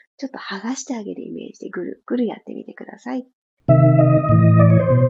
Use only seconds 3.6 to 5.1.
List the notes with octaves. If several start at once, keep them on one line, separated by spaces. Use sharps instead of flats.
C3 D#3 E5
D#5
A2 E3
D5
C#5
C5
B2